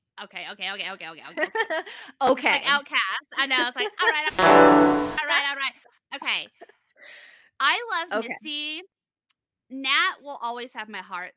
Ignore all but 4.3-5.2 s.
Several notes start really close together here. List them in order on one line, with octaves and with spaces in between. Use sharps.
F#3 E3 G2 D3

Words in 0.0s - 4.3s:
Okay. Okay. Okay. Okay. Okay. Okay. okay. Like outcast. I know. It's like, all right,